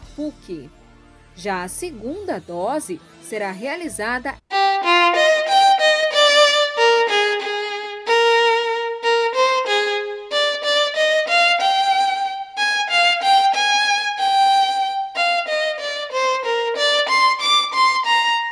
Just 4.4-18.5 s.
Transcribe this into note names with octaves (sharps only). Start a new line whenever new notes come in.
G4
F4
D#5
G5
D#5
D5
A#4
G#4
G#4
A#4
A#4
C5
G#4
D5
D5
D#5
F5
G5
G#5
F5
G5
G#5
G5
F5
D#5
D5
C5
A#4
D5
C6
D6
C6
A#5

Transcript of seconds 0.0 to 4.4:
PUC. Já a segunda dose será realizada